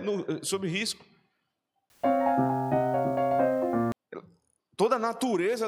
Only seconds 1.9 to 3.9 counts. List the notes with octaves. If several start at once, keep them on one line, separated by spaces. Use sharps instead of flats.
C4 C#5 F5
A#5
F5 G#5
C3
F5 G#5
C3 D#5 F#5
C#5 F5
C3
C#5 F5
F5
C4 C5 D#5
F4
A#2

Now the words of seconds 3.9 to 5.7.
Toda a natureza